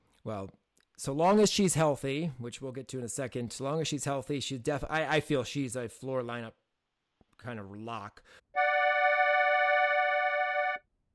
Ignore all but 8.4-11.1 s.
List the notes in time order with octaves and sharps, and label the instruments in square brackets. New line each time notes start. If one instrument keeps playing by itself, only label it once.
[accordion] D5 F#5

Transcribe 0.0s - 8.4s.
Well, so long as she's healthy, which we'll get to in a second, so long as she's healthy, she's def. I, I feel she's a floor lineup kind of lock